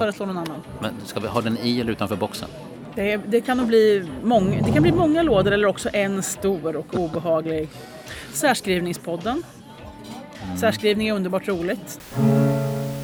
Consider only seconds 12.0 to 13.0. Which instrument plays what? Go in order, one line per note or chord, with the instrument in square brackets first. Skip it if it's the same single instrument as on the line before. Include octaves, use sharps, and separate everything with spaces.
[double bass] C#3 A3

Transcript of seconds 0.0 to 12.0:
föreslår någon annan. Men ska vi ha den i eller utanför boxen? Det, det kan nog bli, mång, det kan bli många lådor eller också en stor och obehaglig. Särskrivningspodden. Särskrivning är underbart roligt.